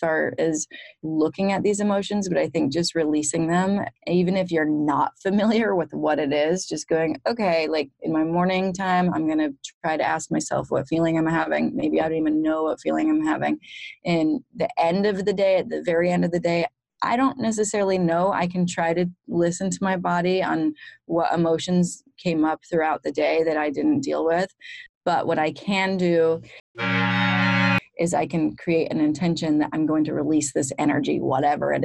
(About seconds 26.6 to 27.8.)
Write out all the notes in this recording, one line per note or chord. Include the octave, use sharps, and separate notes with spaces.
A#2 F#3 C#4 A#4
F#5
G#5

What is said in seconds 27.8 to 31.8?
is I can create an intention that I'm going to release this energy, whatever it